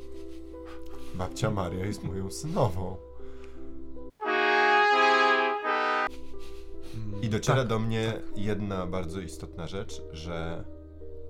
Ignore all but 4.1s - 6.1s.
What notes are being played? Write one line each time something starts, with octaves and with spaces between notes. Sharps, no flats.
A#3 D#4 F#4 G#4
C4 E4 G4
B3 D#4 G4 A4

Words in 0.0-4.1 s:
Babcia Maria jest moją synową.